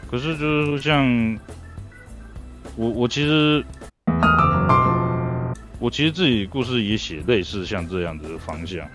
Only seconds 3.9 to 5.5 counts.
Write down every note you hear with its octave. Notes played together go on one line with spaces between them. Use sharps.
E2
E2 D#6 F6
F#1 D6 E6
F#3
E1 C6 D6
F3